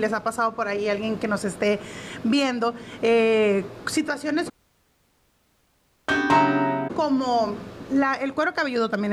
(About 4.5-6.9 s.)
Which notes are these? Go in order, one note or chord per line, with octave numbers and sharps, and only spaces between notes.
B3 C#4 D4 F#4 G4 G6
C#3 F#3 E4 A#5